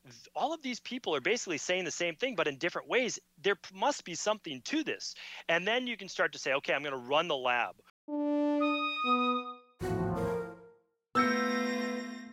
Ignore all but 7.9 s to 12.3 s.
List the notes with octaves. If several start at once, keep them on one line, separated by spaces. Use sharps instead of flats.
D4
D#6
B3
D1 G#1 E2 A2 F3 F#4
A#4
A3 B3 F4 E6 G6 A#6 C#7